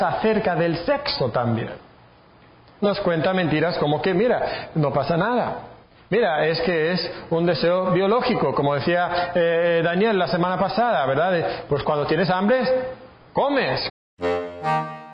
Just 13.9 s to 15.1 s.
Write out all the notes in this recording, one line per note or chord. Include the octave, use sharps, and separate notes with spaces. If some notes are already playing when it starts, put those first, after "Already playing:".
F2
D#3 A#3